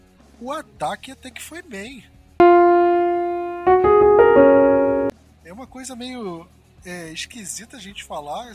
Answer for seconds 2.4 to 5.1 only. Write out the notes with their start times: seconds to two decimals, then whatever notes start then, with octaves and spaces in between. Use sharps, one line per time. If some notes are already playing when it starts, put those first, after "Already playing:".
Already playing: F4
3.67 F#4
3.84 G#4
4.01 G#4
4.19 A#4
4.36 C#4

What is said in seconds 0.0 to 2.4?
o ataque até que foi bem.